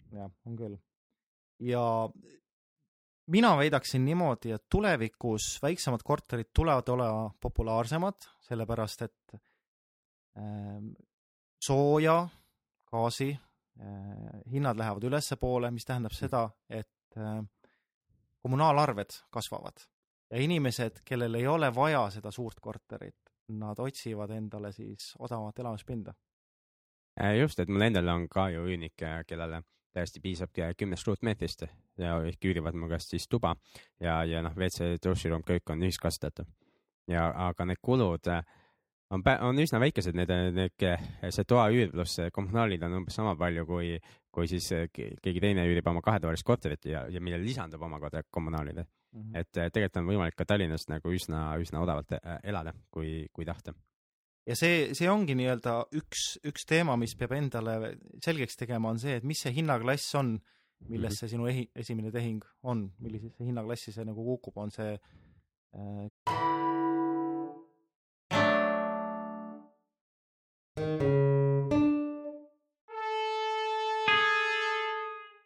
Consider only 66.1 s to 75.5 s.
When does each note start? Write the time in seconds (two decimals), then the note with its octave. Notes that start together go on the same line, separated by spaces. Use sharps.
66.27 D3 E3 E4 B5
68.31 F#3 A3 D4
70.77 D#3
71.00 C#3
71.71 D4
72.91 A4
74.08 G#4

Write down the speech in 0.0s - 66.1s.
jah, on küll. ja mina väidaksin niimoodi, et tulevikus väiksemad korterid tulevad olema populaarsemad, sellepärast et äh, sooja, gaasi äh, hinnad lähevad ülespoole, mis tähendab seda, et äh, kommunaalarved kasvavad ja inimesed, kellel ei ole vaja seda suurt korterit, nad otsivad endale siis odavamat elamispinda. Äh, just, et mul endal on ka ju üürnik, kellele täiesti piisab kümnest ruutmeetrist ja ehk üürivad mu käest siis tuba ja, ja noh, WC, duširuum, köök on ühiskasutatav. ja, aga need kulud äh, on, on üsna väikesed, need, need, see toa üür pluss kommunaalid on umbes sama palju, kui, kui siis äh, keegi teine üürib oma kahetoalist korterit ja, ja millele lisandub omakorda kommunaalid mm. -hmm. et äh, tegelikult on võimalik ka Tallinnas nagu üsna, üsna odavalt elada, kui, kui tahta ja see, see ongi nii-öelda üks, üks teema, mis peab endale selgeks tegema, on see, et mis see hinnaklass on, milles see sinu ehi-, esimene tehing on, millisesse hinnaklassi see nagu kukub, on see äh,